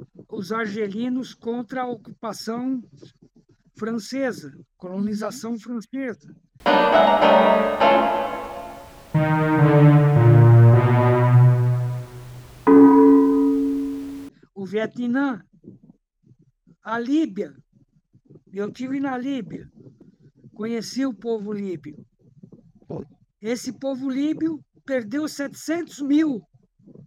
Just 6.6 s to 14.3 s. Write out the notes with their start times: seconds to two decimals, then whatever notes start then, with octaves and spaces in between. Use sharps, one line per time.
6.66 F#3 A#3 B3 D4 D#4
6.92 G#3 E5 F#5
7.07 A#5
7.22 G3 A3 A#4 C#5 D#5
7.80 E3 A3 C#4 F4
9.14 D#3
9.58 D3
10.16 A#2
10.73 B2
12.67 C#4 F4 F#4 A4